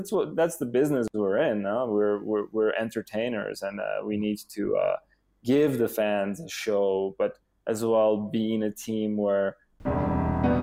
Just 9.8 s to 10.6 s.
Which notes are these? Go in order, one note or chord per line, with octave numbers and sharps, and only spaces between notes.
E1 E2 C3 G3
B2 G3 B3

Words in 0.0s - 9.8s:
that's what that's the business we're in. No? We're, we're we're entertainers, and uh, we need to uh, give the fans a show, but as well being a team where